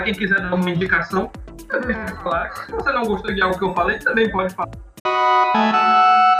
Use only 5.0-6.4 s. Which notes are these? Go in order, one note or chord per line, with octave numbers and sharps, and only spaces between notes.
F#4 D#5 B5
A3 G#5
F#5 E6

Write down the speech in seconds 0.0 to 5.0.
Quem quiser dar uma indicação, também pode falar. Se você não gostou de algo que eu falei, também pode falar.